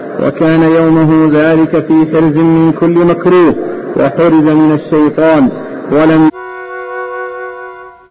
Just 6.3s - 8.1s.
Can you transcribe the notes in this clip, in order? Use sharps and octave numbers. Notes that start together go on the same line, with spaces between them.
F#4 B4 F5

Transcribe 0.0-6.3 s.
وكان يومه ذلك في حرز من كل مكروه وحرز من الشيطان ولم